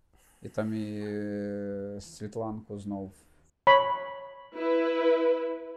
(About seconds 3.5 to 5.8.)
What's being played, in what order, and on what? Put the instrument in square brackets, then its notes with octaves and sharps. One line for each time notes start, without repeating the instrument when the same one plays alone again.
[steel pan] C#5 B5
[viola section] E4 B4